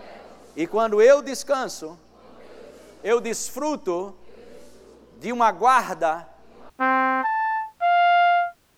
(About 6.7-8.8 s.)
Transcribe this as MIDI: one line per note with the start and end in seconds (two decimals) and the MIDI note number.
6.80 7.24 60
7.24 7.64 81
7.82 8.46 77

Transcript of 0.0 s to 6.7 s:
E quando eu descanso, eu desfruto de uma guarda